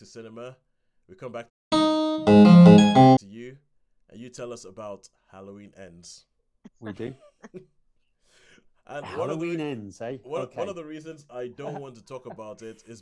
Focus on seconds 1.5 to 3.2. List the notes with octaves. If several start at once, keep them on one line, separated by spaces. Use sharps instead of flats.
D#4
G#2
F3
G#2
G#5
C3